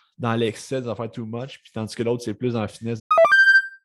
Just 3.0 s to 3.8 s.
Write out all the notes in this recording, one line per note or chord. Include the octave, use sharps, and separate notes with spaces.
D#6
E5
D6
G6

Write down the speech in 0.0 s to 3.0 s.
dans l'excès, dans faire too much, puis tandis que l'autre, c'est plus dans la finesse